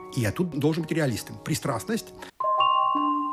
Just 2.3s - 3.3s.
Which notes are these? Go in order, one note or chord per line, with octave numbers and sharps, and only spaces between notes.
D#5 C6
G5 C6 C#6 F7
D4 C6